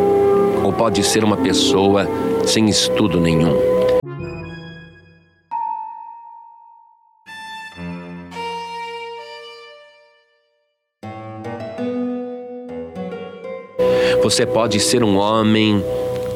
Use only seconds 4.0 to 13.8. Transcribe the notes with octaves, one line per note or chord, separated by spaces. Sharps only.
C#3 F4
A1 F#2 E3 D#7
G#6
A5 A#5
A5
F2
A#4
D5
A2
A#2
E5
B3
E2
F#3
A#4
C5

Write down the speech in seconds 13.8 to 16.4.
Você pode ser um homem